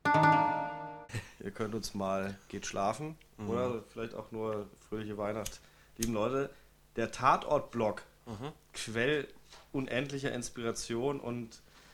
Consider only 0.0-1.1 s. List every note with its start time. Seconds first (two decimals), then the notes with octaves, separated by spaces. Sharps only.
0.05 D4
0.14 D#3
0.23 D4
0.32 A#3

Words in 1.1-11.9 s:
ihr könnt uns mal, geht schlafen. Oder vielleicht auch nur fröhliche Weihnacht. Lieben Leute, der Tatort-Blog, Quell unendlicher Inspiration und